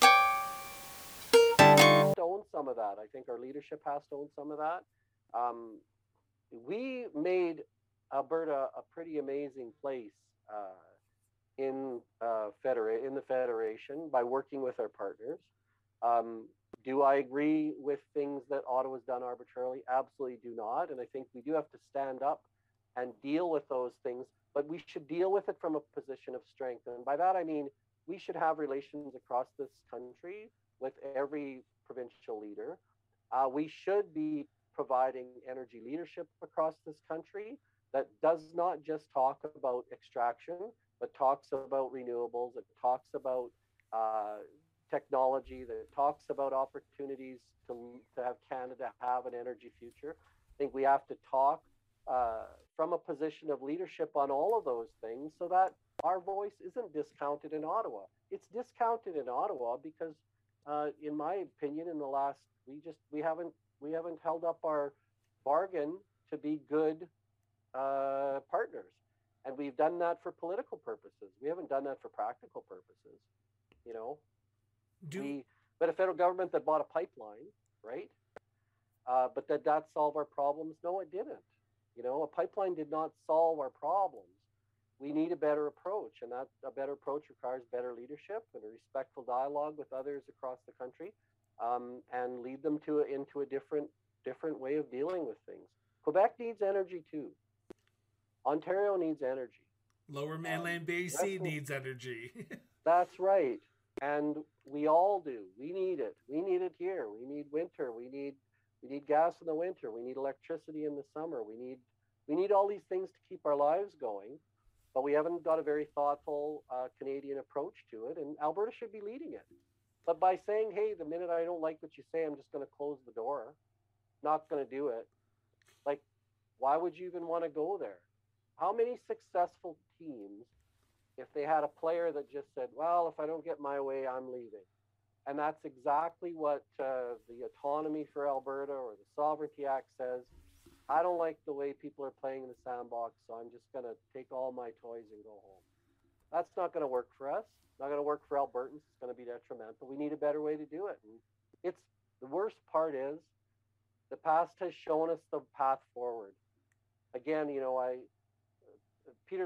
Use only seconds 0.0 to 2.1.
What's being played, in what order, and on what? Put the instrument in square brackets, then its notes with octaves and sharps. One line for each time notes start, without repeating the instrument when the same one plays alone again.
[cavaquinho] C#5 G5 D6
A#4
[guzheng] D3 G3 [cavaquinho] E4 A5 D#6
[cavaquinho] D#4 F4 C#6